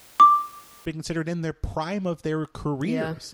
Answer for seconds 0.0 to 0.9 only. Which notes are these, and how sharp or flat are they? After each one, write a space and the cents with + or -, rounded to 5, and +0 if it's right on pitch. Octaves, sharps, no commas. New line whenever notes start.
D6 +5